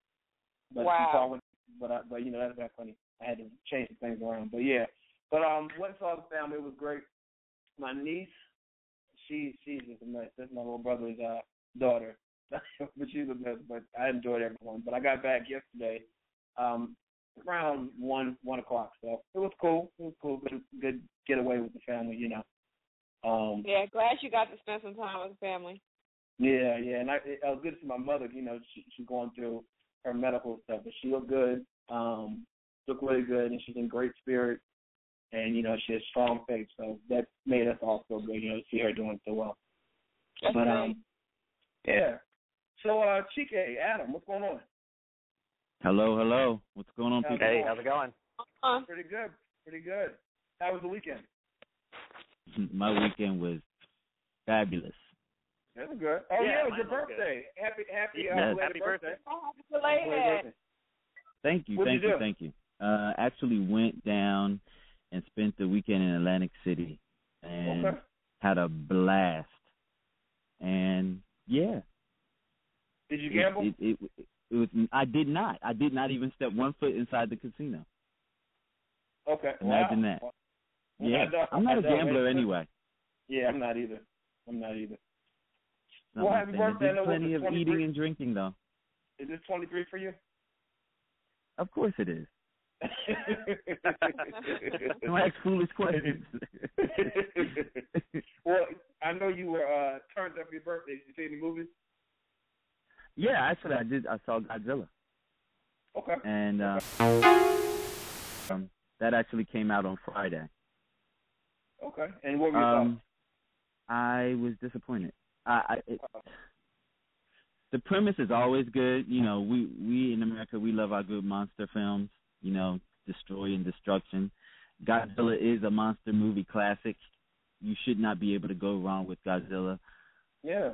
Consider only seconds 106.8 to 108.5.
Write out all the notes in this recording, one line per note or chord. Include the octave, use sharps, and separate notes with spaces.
A#2
F4 F#4 G#4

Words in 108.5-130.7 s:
um that actually came out on Friday. Okay. And what were your Um, I was disappointed. I, I it, thoughts? The premise is always good. You know, we we in America we love our good monster films. You know, destroy and destruction. Godzilla is a monster movie classic. You should not be able to go wrong with Godzilla. Yeah.